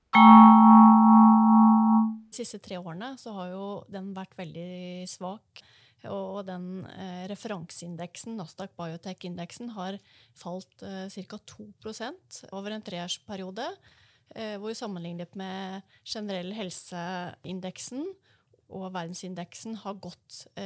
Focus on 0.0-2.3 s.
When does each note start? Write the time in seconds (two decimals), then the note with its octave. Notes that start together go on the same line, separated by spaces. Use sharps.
0.13 A3 G5 G#5 A#5 C#6 E6